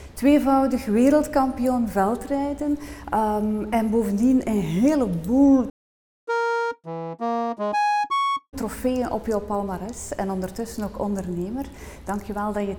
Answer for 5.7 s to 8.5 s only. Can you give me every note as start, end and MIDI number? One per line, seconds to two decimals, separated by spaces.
6.28 6.71 70
6.86 7.13 52
7.20 7.52 58
7.59 7.72 56
7.73 8.03 80
8.11 8.36 85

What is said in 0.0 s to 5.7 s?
tweevoudig wereldkampioen veldrijden um, en bovendien een heleboel